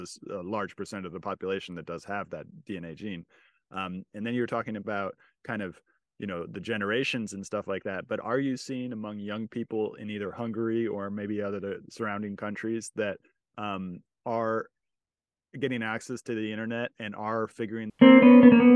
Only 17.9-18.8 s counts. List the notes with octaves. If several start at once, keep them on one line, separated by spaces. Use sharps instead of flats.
A#3 C4
B3 C#4
B3
A#3
B3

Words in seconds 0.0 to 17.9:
a, a, large percent of the population that does have that DNA gene. Um, and then you're talking about kind of you know the generations and stuff like that but are you seeing among young people in either hungary or maybe other surrounding countries that um, are getting access to the internet and are figuring